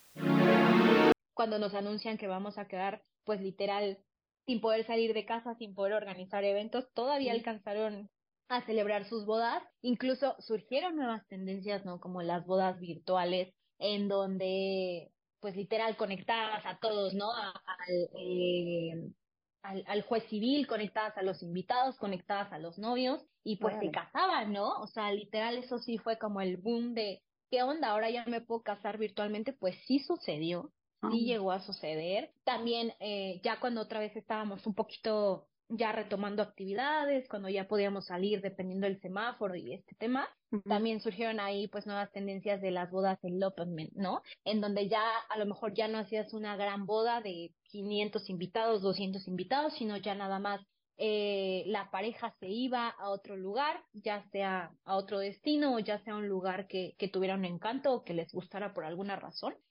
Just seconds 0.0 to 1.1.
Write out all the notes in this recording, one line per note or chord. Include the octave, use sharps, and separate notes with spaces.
D#3 F#3 A3 C#4 F4
A#3 D#4 F#4 A4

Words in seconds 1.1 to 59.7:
cuando nos anuncian que vamos a quedar, pues literal, sin poder salir de casa, sin poder organizar eventos, todavía alcanzaron a celebrar sus bodas. Incluso surgieron nuevas tendencias, ¿no? Como las bodas virtuales, en donde, pues literal, conectadas a todos, ¿no? Al, eh, al, al, juez civil, conectadas a los invitados, conectadas a los novios, y pues se casaban, ¿no? O sea, literal, eso sí fue como el boom de, ¿qué onda? Ahora ya me puedo casar virtualmente, pues sí sucedió, sí llegó a suceder. También, eh, ya cuando otra vez estábamos un poquito ya retomando actividades, cuando ya podíamos salir dependiendo del semáforo y este tema, también surgieron ahí pues nuevas tendencias de las bodas elopement, ¿no? En donde ya a lo mejor ya no hacías una gran boda de 500 invitados, 200 invitados, sino ya nada más eh, la pareja se iba a otro lugar, ya sea a otro destino o ya sea un lugar que, que tuviera un encanto o que les gustara por alguna razón